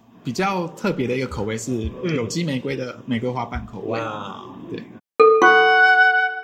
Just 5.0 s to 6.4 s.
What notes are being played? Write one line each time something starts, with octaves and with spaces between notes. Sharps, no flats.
A4
F4 F#5 C#6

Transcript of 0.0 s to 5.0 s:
比较特别的一个口味，是有机玫瑰的玫瑰花瓣口味。哇，对